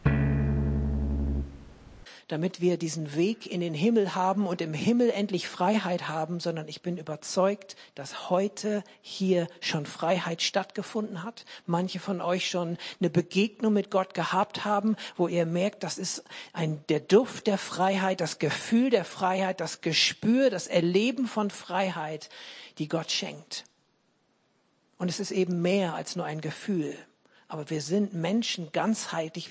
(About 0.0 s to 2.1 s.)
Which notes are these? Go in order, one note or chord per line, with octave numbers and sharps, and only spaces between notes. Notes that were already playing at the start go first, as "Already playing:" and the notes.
C#2 C#3 A3